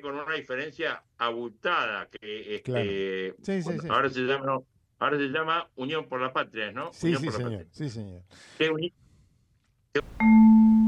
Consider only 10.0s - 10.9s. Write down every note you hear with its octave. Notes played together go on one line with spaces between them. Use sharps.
A3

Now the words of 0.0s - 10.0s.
con una diferencia abultada, que este, Claro. Sí, sí, bueno, sí. ahora se llama ahora se llama Unión por la Patria, ¿no? Sí, Unión sí, por la señor. Patria. Sí, señor. Que, Uni- que